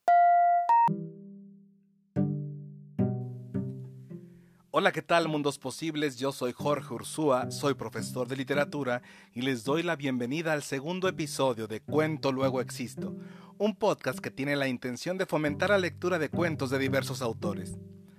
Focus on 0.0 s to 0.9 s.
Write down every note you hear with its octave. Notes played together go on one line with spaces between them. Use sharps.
F5
A#5